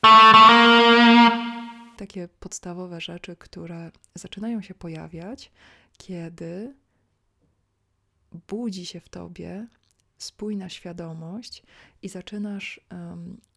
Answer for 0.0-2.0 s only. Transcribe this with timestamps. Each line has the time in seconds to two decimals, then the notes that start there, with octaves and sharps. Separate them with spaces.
0.04 A3
0.34 A3
0.49 A#3